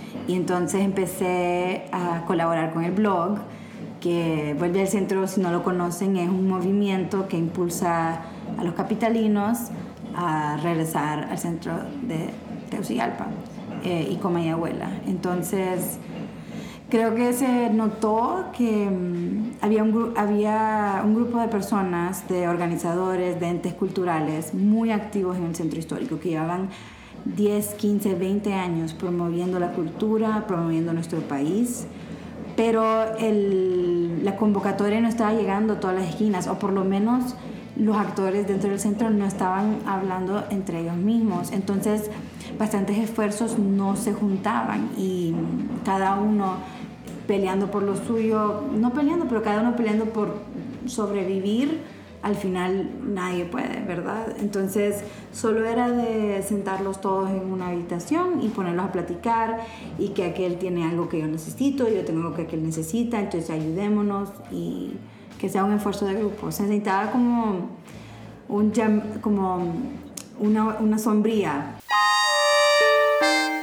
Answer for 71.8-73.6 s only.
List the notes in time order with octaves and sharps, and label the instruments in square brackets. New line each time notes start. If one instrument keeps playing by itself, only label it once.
[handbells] G#5 C6 D#6 [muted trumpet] A#5
[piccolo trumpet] D5
[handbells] A4
[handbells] D#4 G5 C7 [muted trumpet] C5